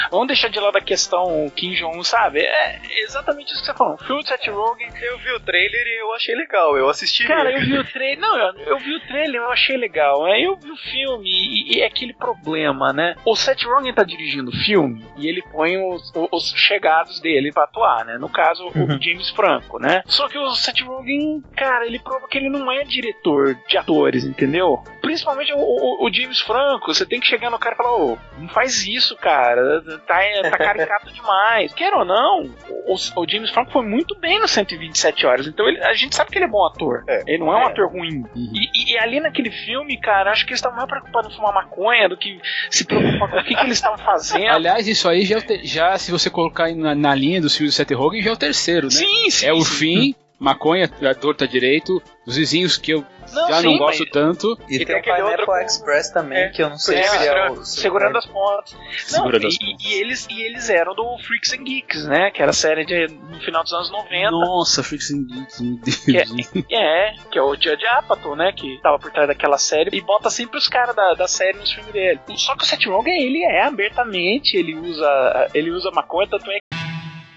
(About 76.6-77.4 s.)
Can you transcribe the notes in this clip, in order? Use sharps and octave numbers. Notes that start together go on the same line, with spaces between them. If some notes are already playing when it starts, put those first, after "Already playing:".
E3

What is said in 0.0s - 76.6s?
Vamos deixar de lado a questão Kim Jong-un, sabe? É exatamente isso que você falou. Um filme do Seth Rogen. Eu vi o trailer e eu achei legal, eu assisti. Cara, eu vi o trailer. Não, eu, eu vi o trailer, eu achei legal. Aí eu vi o filme e, e é aquele problema, né? O Seth Rogen tá dirigindo o filme e ele põe os, os- os chegados dele pra atuar, né? No caso, o James Franco, né? Só que o Seth Rogen, cara, ele prova que ele não é diretor de atores, entendeu? Principalmente o, o- o James Franco, você tem que chegar no cara e falar, ô, não faz isso, cara, tá, tá caricato demais. Quer ou não, o, o James Franco foi muito bem no 127 horas, então ele- a gente sabe que ele é bom ator. Ele não é um ator ruim. E, e ali naquele filme, cara, acho que eles estavam mais preocupados em fumar maconha do que se preocupar com o que, que eles estavam fazendo. Aliás, isso aí já, é já se você colocar na, na linha dos filmes do Seth Rogen, já é o terceiro, né? Sim, sim. é o sim. fim, maconha, a torta direito, os vizinhos que eu Não, já sim, não gosto mas- tanto. E, E tem tem o aquele Pineapple outro com- Express também, É, que eu não sei É, se é segurando- o... Segurando as pontas. Não, Segurando as e, e- e eles, e eles eram do Freaks and Geeks, né? Que era a série de, no final dos anos 90. Nossa, Freaks and Geeks, meu Deus. Que é, que é o Judge Apatow, né? Que tava por trás daquela série e bota sempre os caras da, da série nos filmes dele. Só que o Seth Rogen, ele é abertamente, ele usa ele usa maconha, tanto é